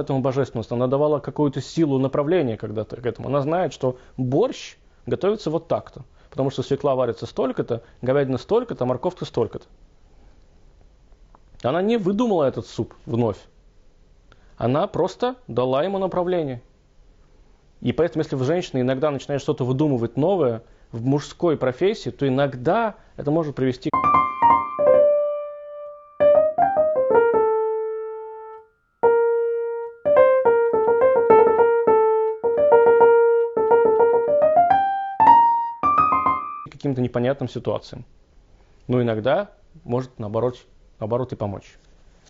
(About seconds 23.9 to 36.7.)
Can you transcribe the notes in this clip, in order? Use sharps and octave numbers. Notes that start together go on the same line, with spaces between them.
C6
D6
C6
A#5
C6
D5
C5
D5
D5
D#5
F5
G5
D#5
C5
A4
A#4
A4
A#4
D5
C5
A#4
A4
A#4
C5
A#4
A4
A#4
A4
A#4
A4
A#4
D5
A#4
A#4
A#4
A4
A#4
A4
A#4
A#4
D5
D#5
F5
G5
A5
A#5
D6
D#6
C6
C6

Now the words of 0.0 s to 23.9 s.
этому божественность, она давала какую-то силу направления когда-то к этому. Она знает, что борщ готовится вот так-то. Потому что свекла варится столько-то, говядина столько-то, морковка столько-то. Она не выдумала этот суп вновь. Она просто дала ему направление. И поэтому, если в женщине иногда начинает что-то выдумывать новое в мужской профессии, то иногда это может привести